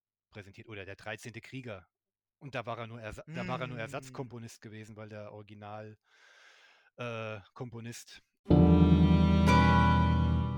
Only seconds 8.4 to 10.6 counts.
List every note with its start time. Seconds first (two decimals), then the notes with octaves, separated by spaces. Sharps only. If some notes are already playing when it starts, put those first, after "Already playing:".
8.50 E2 D3 D#3 F3 G3
9.47 B2 C#4 B4 D6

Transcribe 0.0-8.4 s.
präsentiert oder der 13. Krieger. Und da war er nur, Ersa mm. da war er nur hm. Ersatzkomponist gewesen, weil der Originalkomponist